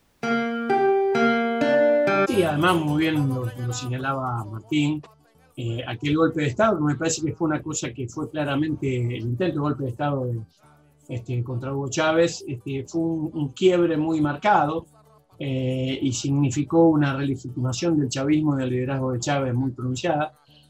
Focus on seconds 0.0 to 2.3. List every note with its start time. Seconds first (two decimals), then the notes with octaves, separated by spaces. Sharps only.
0.23 A#3
0.70 G4
1.15 A#3
1.61 D4
2.07 G3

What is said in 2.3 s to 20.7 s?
Sí, además, muy bien lo señalaba Martín eh, aquel golpe de Estado, que me parece que fue una cosa que fue claramente el intento de golpe de Estado este, contra Hugo Chávez, este, fue un, quiebre muy marcado eh, y significó una relegitimación del chavismo y del liderazgo de Chávez muy pronunciada,